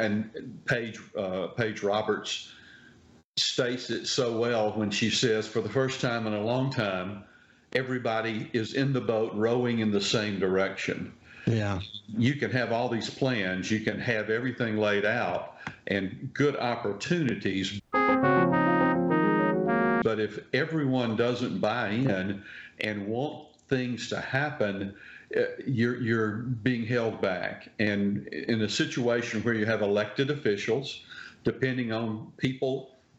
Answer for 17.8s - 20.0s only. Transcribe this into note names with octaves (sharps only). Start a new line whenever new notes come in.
C4 G#4
C4
C#3 F#4
F3
F3 D#4
F4
C4
F3
D#3 D#4
G#3
C#4
F#4
A#3 C#4
F#4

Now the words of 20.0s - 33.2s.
but if everyone doesn't buy in and want things to happen, uh, you're you're being held back. And in a situation where you have elected officials depending on people